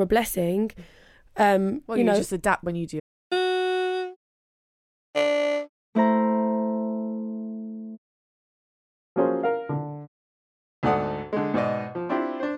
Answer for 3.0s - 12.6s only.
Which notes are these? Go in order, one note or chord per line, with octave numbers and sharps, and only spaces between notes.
F#4
D4
A3 E4 C5 A#5
F3 F#3 A#3 C#4 G#4 C5
A#4 F5
D3
D2 G#2 A4 D5 F#5 D#6
D3 G#3
G#2 B2 D5 D#5
F3
C4 D4 E4 F4 G4
D4 C5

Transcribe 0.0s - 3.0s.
a blessing, um, Well, you you, know, just adapt when you do.